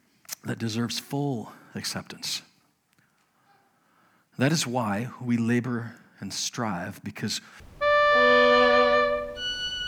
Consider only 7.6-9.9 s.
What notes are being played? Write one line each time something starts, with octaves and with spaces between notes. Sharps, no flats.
D5
B3
F#6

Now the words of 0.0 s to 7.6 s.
that deserves full acceptance. That is why we labor and strive because